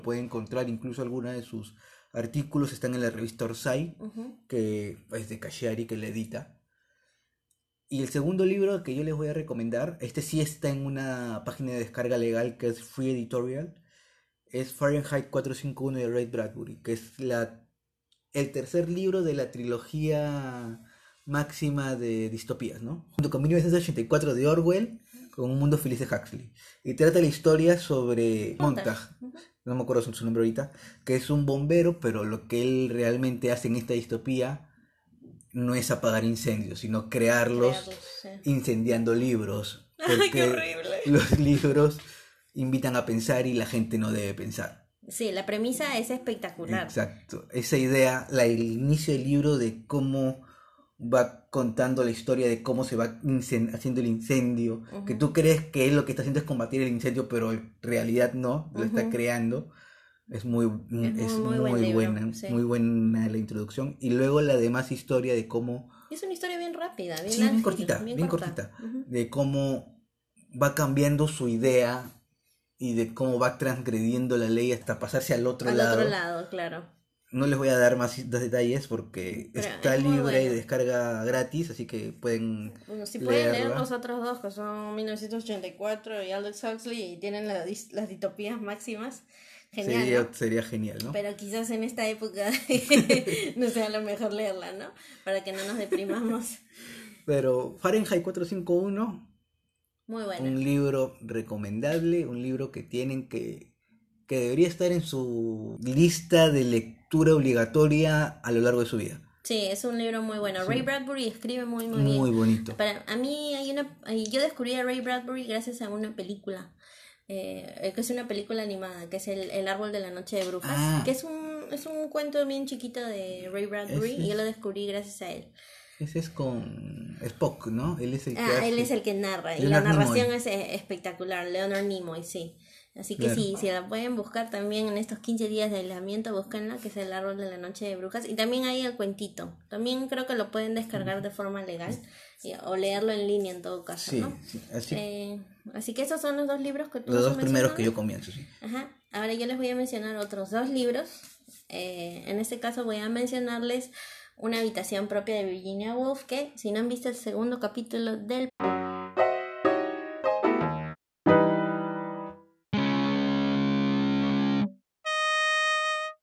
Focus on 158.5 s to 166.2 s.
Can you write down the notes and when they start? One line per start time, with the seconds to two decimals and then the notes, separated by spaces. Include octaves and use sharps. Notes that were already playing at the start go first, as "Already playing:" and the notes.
158.60 F#2 F#3
159.17 F#4 C5 D#5 E5 F#5
159.65 D#4 E4 F#4 G4 C#5 D#5
160.24 C5 D#5 G#5
160.43 A3 B3 E4 F#4 G4 A4
160.61 D#2
161.26 E3 G3 D#4 B4
162.73 G#3 C#4
165.07 D#5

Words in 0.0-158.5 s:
pueden encontrar. Incluso algunos de sus artículos están en la revista Orsay, que es de Casciari, que le edita. Y el segundo libro que yo les voy a recomendar, este sí está en una página de descarga legal que es Free Editorial, es Fahrenheit 451 de Ray Bradbury, que es la, el tercer libro de la trilogía máxima de distopías, ¿no? Junto con 1984 de Orwell, con Un Mundo Feliz de Huxley. Y trata la historia sobre Montag. No me acuerdo su, nombre ahorita, que es un bombero, pero lo que él realmente hace en esta distopía no es apagar incendios, sino crearlos sí. incendiando libros. Porque qué horrible. los libros invitan a pensar y la gente no debe pensar. Sí, la premisa es espectacular. Exacto. Esa idea, la, el inicio del libro de cómo va contando la historia de cómo se va haciendo el incendio, que tú crees que él lo que está haciendo es combatir el incendio, pero en realidad no, lo está creando. Es muy, muy- es muy muy, buen libro, buena, sí. muy buena la introducción. Y luego la demás historia de cómo Es una historia bien rápida, bien Sí, bien cortita, bien, corta. cortita. De cómo va cambiando su idea y de cómo va transgrediendo la ley hasta pasarse al otro Al lado. otro lado, claro. No les voy a dar más detalles porque Pero está es libre bueno. de descarga gratis, así que pueden Bueno, si pueden leer leerla. los otros dos, que son 1984 y Aldous Huxley, y tienen la las distopías máximas, genial. Sería, ¿no? sería genial, ¿no? Pero quizás en esta época no sea lo mejor leerla, ¿no? Para que no nos deprimamos. Pero Fahrenheit 451, Muy buena. un libro recomendable, un libro que tienen que que debería estar en su lista de lectura obligatoria a lo largo de su vida. Sí, es un libro muy bueno. Ray Bradbury escribe muy, muy, Muy bien. bonito. Para, a mí hay una... Yo descubrí a Ray Bradbury gracias a una película. eh, que es una película animada, que es el, el Árbol de la Noche de Brujas. Ah. Que es un, es un cuento bien chiquito de Ray Bradbury Ese y yo es- lo descubrí gracias a él. Ese es con Spock, ¿no? Él es el que Ah, hace- él es el que narra y Leonard la narración Nimoy. es eh, espectacular, Leonard Nimoy, sí. Así que sí, si la pueden buscar también en estos 15 días de aislamiento, búsquenla, que es el árbol de la noche de brujas. Y también hay el cuentito. También creo que lo pueden descargar de forma legal y- o leerlo en línea en todo caso, Sí, ¿no? sí, así. Eh, así que esos son los dos libros que tú los dos primeros que yo comienzo, sí. Ajá. Ahora yo les voy a mencionar otros dos libros. Eh, en este caso voy a mencionarles Una habitación propia de Virginia Woolf, que si no han visto el segundo capítulo del